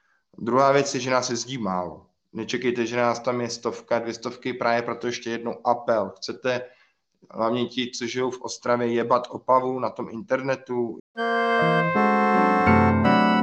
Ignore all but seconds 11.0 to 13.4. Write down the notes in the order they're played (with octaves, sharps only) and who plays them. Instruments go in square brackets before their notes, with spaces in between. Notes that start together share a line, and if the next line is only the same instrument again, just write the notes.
[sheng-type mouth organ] A#3 G6 [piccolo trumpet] C5
[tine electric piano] E3 D#5
[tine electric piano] G#3 C#4 [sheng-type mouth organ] F#4 A4
[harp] F#3 C4 D4
[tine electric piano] F#2 F6 C#7 [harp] C3 E3 A3
[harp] F#3 C4 D4 [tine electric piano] D5 D6 [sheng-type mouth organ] F#5 B5 E6